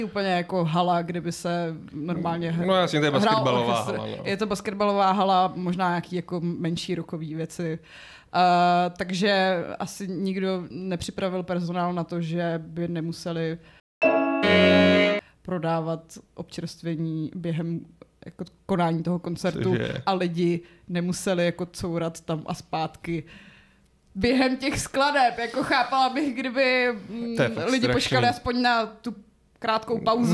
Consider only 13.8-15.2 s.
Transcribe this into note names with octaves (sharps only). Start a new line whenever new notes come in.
C#4 E4 E7
F#2 G#3